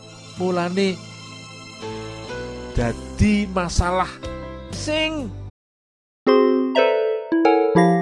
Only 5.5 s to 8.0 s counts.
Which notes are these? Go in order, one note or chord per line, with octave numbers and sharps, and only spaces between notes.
C4 F#4 G#4 C5 C6
A4 B4 C5 D5 E5 A#5
E4
A4 A#4 C#5 F#5 G#5
F3 E4 G4 F5 A#6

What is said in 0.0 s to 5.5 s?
mulane dadi masalah sing